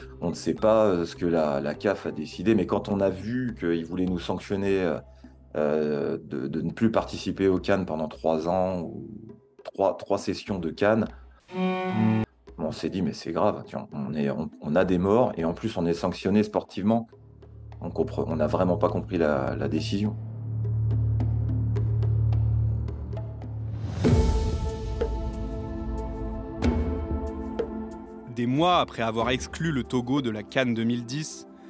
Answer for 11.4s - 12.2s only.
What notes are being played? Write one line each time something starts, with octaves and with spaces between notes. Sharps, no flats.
F#3
A2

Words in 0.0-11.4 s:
on ne sait pas euh, ce que la, CAF a décidé. Mais quand on a vu qu'ils voulaient nous sanctionner euh, de, ne plus participer au Cannes pendant trois ans ou trois, trois sessions de Cannes,